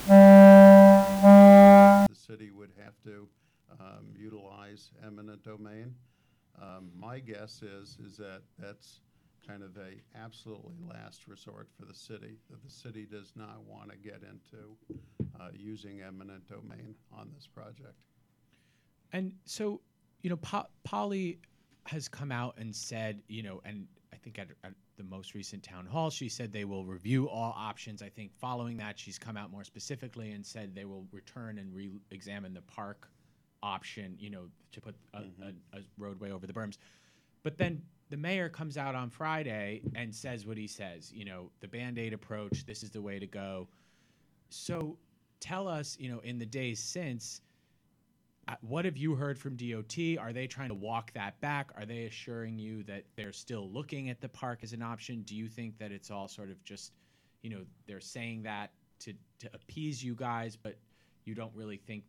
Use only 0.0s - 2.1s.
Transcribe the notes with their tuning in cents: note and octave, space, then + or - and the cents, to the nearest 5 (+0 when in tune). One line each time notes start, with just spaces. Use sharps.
G3 +5
G3 +30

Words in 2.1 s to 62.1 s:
the city would have to um, utilize eminent domain. Um, My guess is, is that that's kind of a absolutely last resort for the city, that the city does not want to get into uh, using eminent domain on this project. And so, you know, po- Polly has come out and said, you know, and I think at, at the most recent town hall, she said they will review all options. I think following that, she's come out more specifically and said they will return and re-examine the park option, you know, to put a, a, a roadway over the berms. But then the mayor comes out on Friday and says what he says, you know, the band aid approach, this is the way to go. So tell us, you know, in the days since, uh, what have you heard from DOT? Are they trying to walk that back? Are they assuring you that they're still looking at the park as an option? Do you think that it's all sort of just, you know, they're saying that to, to appease you guys, but you don't really think